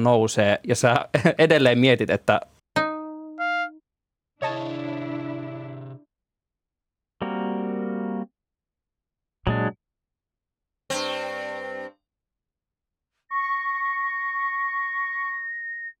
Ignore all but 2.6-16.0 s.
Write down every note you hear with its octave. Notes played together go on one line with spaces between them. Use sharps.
D#4
F5
C3 D4 E4 G#4 C#5 D#5 A5
G3 A#3 C4 F#4 A#4
A#2 F#3 G#3 D4
G2 C4
C#6 A#6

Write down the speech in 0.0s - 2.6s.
nousee ja sä edelleen mietit, että